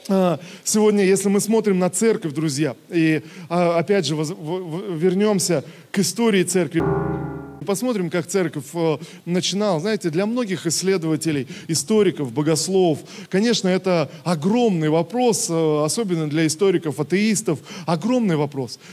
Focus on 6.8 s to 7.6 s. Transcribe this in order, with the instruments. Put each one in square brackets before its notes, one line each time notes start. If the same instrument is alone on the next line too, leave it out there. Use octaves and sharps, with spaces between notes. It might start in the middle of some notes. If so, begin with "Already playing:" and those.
Already playing: [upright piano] D#2 C#3 E3 G3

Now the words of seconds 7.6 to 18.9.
посмотрим, как церковь э, начинала. Знаете, для многих исследователей, историков, богословов, конечно, это огромный вопрос, э, особенно для историков, атеистов, огромный вопрос.